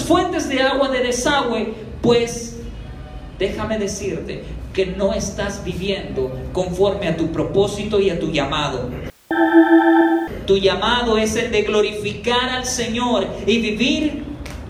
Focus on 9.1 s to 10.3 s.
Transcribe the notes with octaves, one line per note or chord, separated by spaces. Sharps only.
E4 G5 A5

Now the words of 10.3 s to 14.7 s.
Tu llamado es el de glorificar al Señor y vivir